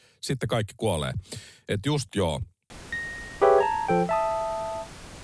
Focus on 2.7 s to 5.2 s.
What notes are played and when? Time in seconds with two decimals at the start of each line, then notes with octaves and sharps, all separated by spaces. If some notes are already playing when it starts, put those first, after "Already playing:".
2.92 A#6
3.42 G4 G#4 B4 C#5 E5 G5
3.58 A5 A#5 G#6
3.88 F3 A4 G5
4.09 E5 A5 D#6